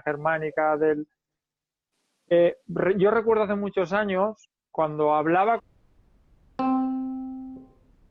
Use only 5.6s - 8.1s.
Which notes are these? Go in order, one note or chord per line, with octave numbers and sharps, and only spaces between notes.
C4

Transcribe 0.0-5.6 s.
germánica, del... Eh, yo recuerdo hace muchos años, cuando hablaba